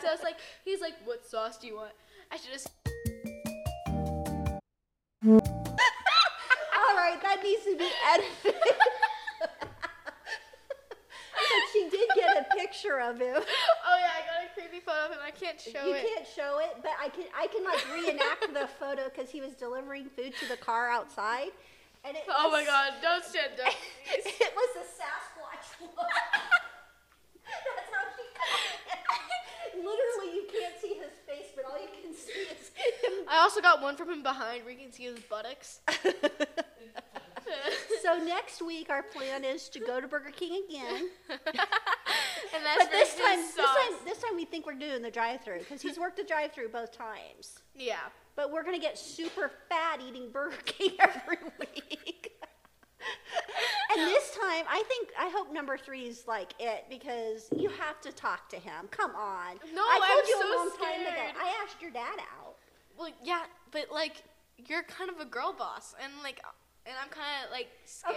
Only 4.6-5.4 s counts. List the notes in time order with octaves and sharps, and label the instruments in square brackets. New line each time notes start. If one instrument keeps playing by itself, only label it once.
[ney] A3